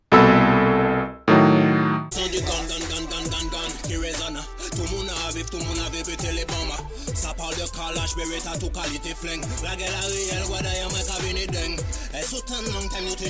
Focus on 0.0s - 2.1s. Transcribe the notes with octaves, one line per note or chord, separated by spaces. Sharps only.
C2 B2 A4 B5 E6
A2 D#3 F#3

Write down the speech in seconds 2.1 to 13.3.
son di gun gun gun gun gun gun Ki rezana Tou moun aviv tou moun aviv bete le bamba Sa pal de kalash bereta tou kalite fleng La gel a riyel wada yon me kabini deng E soutan long time nou te